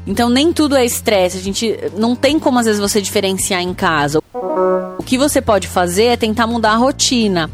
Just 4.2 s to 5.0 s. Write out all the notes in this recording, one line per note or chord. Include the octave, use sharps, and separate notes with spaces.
B3
F#3
D#4
F#3